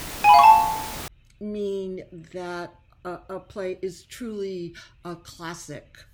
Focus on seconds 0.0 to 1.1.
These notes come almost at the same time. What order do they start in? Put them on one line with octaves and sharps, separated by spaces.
G#5 B5 F5 C#6 A5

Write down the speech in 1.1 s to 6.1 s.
mean that a, a play is truly a classic